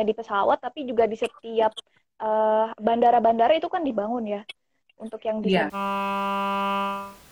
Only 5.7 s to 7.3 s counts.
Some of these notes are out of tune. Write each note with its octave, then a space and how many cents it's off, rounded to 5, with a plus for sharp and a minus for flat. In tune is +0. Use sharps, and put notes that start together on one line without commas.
G3 +15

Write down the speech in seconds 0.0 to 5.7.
di pesawat, tapi juga di setiap bandara-bandara uh, itu kan dibangun ya untuk yang iya.